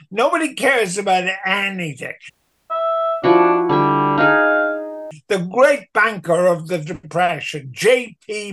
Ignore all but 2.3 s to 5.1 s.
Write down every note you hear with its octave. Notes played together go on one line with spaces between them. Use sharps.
E5
F3 D4 E4 F#4
D3 G3 E5
D#4 G#4 F5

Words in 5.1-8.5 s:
The great banker of the Depression, J.P.